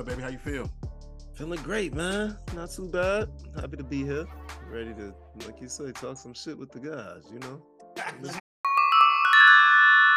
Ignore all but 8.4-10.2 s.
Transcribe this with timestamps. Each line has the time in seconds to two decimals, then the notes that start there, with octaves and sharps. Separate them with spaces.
8.65 C#6
8.77 D6
8.92 E6
9.01 D6
9.25 F#6
9.33 A6
9.40 G#6
9.48 F#6